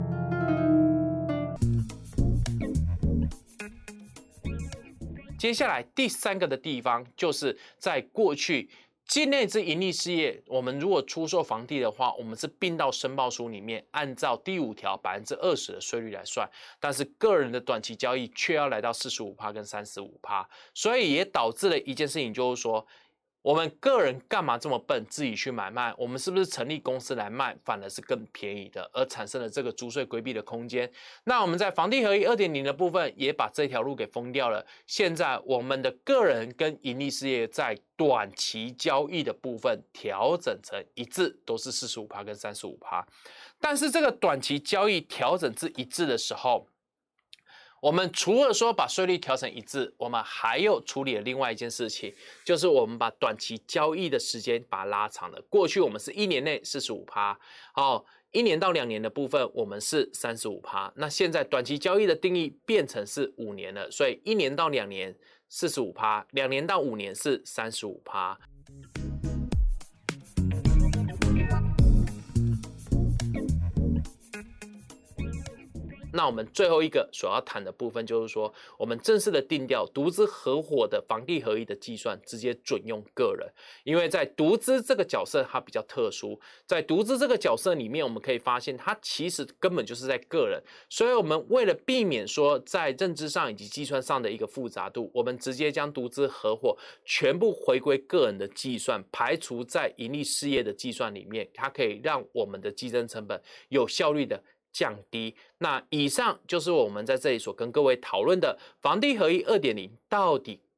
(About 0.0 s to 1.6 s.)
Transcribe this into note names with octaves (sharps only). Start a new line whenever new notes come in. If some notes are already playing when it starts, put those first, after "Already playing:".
Already playing: F2 C3 E3 G#4 A#4
F4
F4
E4
D#4
E4
D4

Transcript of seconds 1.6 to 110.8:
接下来第三个的地方，就是在过去境内之盈利事业，我们如果出售房地的话，我们是并到申报书里面，按照第五条百分之二十的税率来算。但是个人的短期交易却要来到四十五趴跟三十五趴，所以也导致了一件事情，就是说。我们个人干嘛这么笨，自己去买卖？我们是不是成立公司来卖，反而是更便宜的，而产生了这个租税规避的空间？那我们在房地合一二点零的部分，也把这条路给封掉了。现在我们的个人跟盈利事业在短期交易的部分调整成一致，都是四十五趴跟三十五趴。但是这个短期交易调整至一致的时候，我们除了说把税率调成一致，我们还有处理了另外一件事情，就是我们把短期交易的时间把它拉长了。过去我们是一年内四十五趴，好，一年到两年的部分我们是三十五趴。那现在短期交易的定义变成是五年了，所以一年到两年四十五趴，两年到五年是三十五趴。那我们最后一个所要谈的部分，就是说，我们正式的定调独资合伙的房地合一的计算，直接准用个人，因为在独资这个角色它比较特殊，在独资这个角色里面，我们可以发现它其实根本就是在个人，所以我们为了避免说在认知上以及计算上的一个复杂度，我们直接将独资合伙全部回归个人的计算，排除在盈利事业的计算里面，它可以让我们的计增成本有效率的。降低。那以上就是我们在这里所跟各位讨论的房地合一二点零，到底